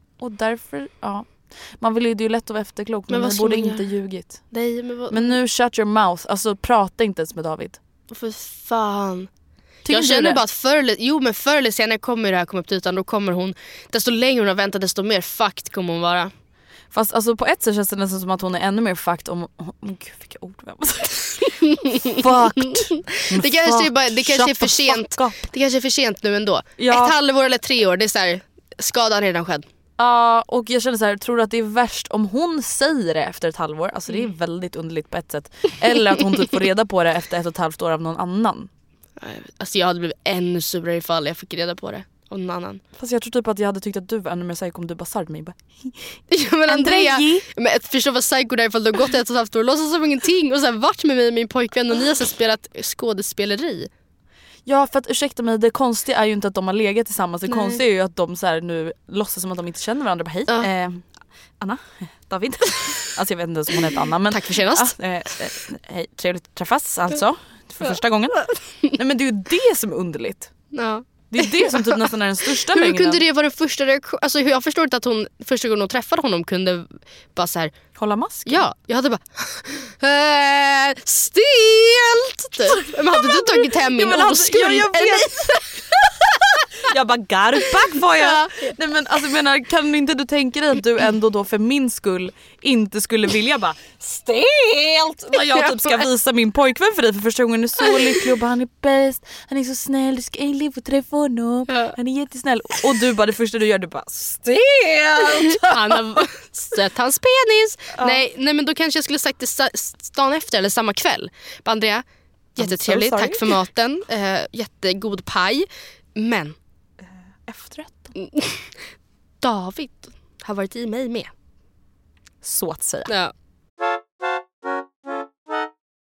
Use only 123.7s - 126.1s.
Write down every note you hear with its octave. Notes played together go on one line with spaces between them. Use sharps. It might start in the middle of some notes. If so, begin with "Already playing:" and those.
F4 A4 C#5 F5 A5
F#4 C5 F5 A5
C#4 F#4 A#4
C#4 F4 A4
D#4 A4 D#5 F#5